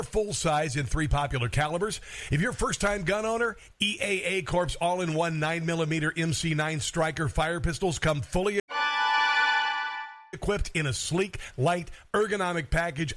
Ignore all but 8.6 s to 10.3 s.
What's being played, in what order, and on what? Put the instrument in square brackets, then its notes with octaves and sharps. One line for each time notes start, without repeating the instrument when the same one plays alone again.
[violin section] G#5 A5 B5 D6 F#6 A6